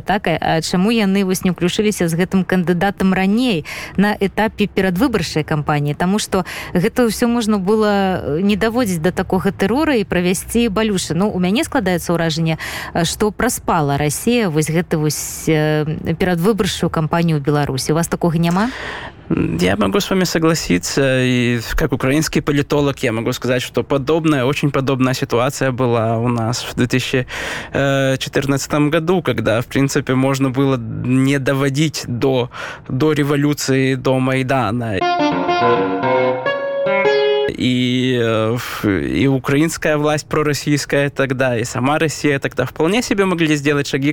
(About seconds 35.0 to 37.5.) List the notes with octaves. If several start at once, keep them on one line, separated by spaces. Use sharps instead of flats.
F4
D4
F2
F4
A#2
F#2
B2
C#5
G3
G#4